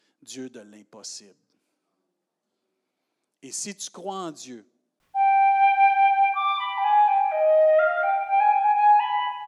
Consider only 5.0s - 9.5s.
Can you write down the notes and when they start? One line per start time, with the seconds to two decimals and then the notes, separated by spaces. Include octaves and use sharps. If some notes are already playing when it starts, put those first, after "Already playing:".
5.14 G5
6.35 D6
6.59 B5
6.78 G5
6.84 G#5
7.08 G5
7.32 D#5
7.79 F5
8.03 G5
8.27 G5
8.40 G#5
8.52 G5
8.64 G#5
8.76 G#5
9.00 B5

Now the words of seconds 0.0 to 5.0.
Dieu de l'impossible. Et si tu crois en Dieu